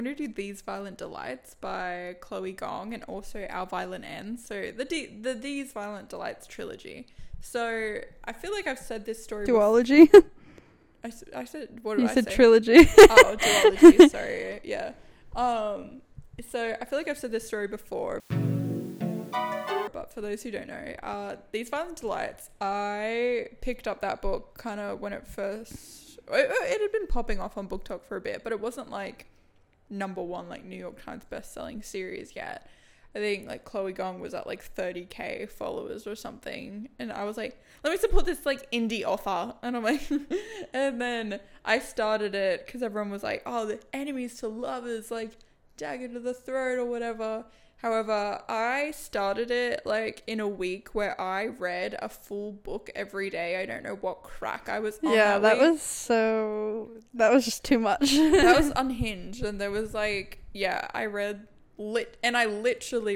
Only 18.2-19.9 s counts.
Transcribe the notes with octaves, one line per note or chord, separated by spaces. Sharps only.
A#2 C#3 E3 F#3
D3 F3 A3
D#5 F#5 B5 D6
D5
G4 G#4 F#5 A5 C6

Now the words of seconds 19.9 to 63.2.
but for those who don't know, uh, these violent delights. I picked up that book kind of when it first. It, it had been popping off on BookTok for a bit, but it wasn't like number one like New York Times best-selling series yet. I think like Chloe Gong was at like 30k followers or something, and I was like, let me support this like indie author, and I'm like, and then I started it because everyone was like, oh, the enemies to lovers, like dagger to the throat or whatever. However, I started it like in a week where I read a full book every day. I don't know what crack I was on. yeah, that week was so. That was just too much. that was unhinged and there was like yeah i read lit and i literally